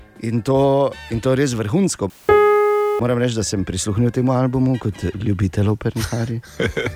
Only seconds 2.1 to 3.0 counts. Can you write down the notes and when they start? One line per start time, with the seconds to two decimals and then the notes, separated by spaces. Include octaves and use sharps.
2.29 G#4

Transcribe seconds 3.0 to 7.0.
Moram reči, da sem prisluhnil temu albumu kot ljubitelj opernih arij.